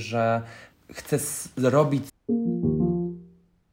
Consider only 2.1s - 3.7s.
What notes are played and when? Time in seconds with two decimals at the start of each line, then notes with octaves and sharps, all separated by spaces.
2.29 A#3
2.45 F3
2.63 D#2
2.80 F3